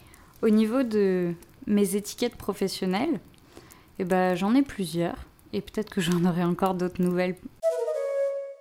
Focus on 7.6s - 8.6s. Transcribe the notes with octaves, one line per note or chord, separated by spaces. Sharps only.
E5
B4
A#4
D#5
C#5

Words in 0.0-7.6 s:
Au niveau de mes étiquettes professionnelles, eh ben, j'en ai plusieurs. Et peut-être que j'en aurai encore d'autres nouvelles